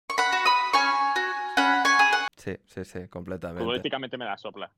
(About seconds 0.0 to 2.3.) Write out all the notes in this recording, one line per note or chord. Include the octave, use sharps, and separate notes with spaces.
C#6
F#5 B5
F#4
B5 D#6
C#4 G#5 C#6
F#4
C#4 F#5 B5
G#5 C#6
G#4
F#5